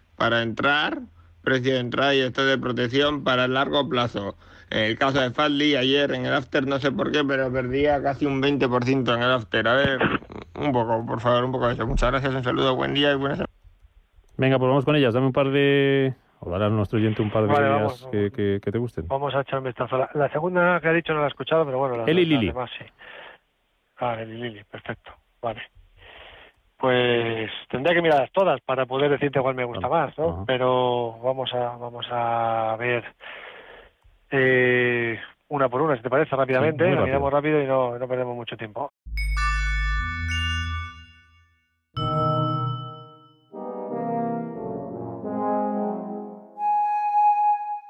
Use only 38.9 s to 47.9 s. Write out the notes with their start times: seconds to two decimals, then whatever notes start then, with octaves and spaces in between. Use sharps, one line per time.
39.06 G#1
39.17 C#7
39.37 D6 F#6 A6
39.99 E2
40.28 F#6 C#7 F7
41.97 B2 D3 D#3 E6
43.52 G3 G#3 A#3 B3 D#4 G4
43.90 C3 E3 A#3
44.54 A#1 G2 C#3 F#3 G3 A3
44.89 F#2 A#2
45.23 G#3 C4
45.73 F#3 G#3 C4 E4
46.57 G#5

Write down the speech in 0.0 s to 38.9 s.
para entrar, precio de entrada y esto de protección para el largo plazo. En el caso de Fadli, ayer en el after, no sé por qué, pero perdía casi un 20% en el after. A ver, un poco, por favor, un poco de eso. Muchas gracias, un saludo, buen día y buenas Venga, pues vamos con ellas. Dame un par de. O darle a nuestro oyente un par de ideas que, te gusten. Vamos a echar un vistazo. La, segunda que ha dicho no la he escuchado, pero bueno, la, Eli Lili. sí. Ah, Lili, perfecto. Vale. Pues tendría que mirarlas todas para poder decirte cuál me gusta más, ¿no? Pero vamos a vamos a ver eh, una por una, si te parece, rápidamente. Sí, miramos rápido y no, no perdemos mucho tiempo.